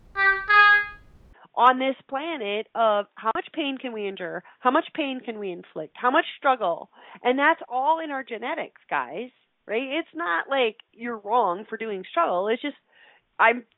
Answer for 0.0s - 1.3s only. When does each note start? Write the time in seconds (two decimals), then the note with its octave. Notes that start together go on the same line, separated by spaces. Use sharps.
0.17 G4
0.49 G#4